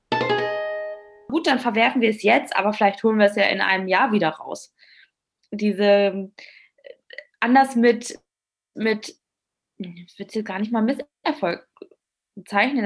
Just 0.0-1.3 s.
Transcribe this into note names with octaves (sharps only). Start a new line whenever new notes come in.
A5
C5
G#4
D#5